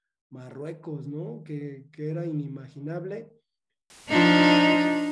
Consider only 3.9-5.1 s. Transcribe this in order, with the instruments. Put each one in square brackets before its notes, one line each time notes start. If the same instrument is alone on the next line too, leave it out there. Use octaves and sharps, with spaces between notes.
[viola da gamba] F3 D4 D#4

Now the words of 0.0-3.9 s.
Marruecos, ¿no? Que, que era inimaginable.